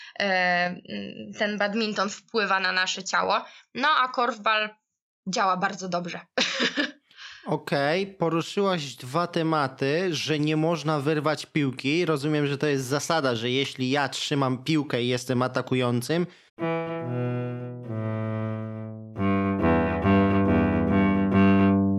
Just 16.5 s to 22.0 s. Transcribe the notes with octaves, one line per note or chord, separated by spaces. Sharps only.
E3
B2
A2
G2
E2
G2
E2
G2
G2